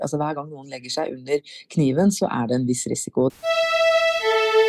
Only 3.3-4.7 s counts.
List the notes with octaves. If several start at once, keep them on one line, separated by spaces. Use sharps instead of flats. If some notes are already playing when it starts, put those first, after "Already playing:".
E5
A4